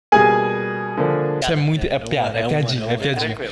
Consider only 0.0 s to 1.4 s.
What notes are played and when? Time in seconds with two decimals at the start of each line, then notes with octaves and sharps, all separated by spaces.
0.12 B2 G3 A#3 G#4 G#5
0.97 D3 F3 A#3 D4